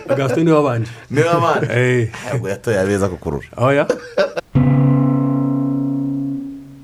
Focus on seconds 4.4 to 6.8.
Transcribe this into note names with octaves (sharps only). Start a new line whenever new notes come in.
C#3 B3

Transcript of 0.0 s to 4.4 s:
gasito ni we wabanje ni we Eh. ntabwo yatoye abeza kukurusha aho ya